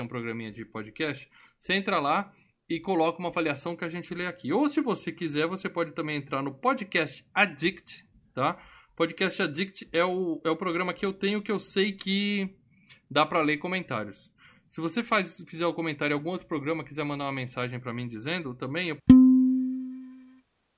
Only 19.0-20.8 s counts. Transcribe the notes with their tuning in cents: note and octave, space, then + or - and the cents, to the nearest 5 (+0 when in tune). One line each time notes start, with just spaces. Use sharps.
C4 -25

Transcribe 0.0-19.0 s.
um programinha de podcast, você entra lá e coloca uma avaliação que a gente lê aqui. Ou se você quiser, você pode também entrar no Podcast Addict, tá? Podcast Addict é o, é o programa que eu tenho que eu sei que dá para ler comentários. Se você faz, fizer o comentário em algum outro programa, quiser mandar uma mensagem para mim dizendo, também eu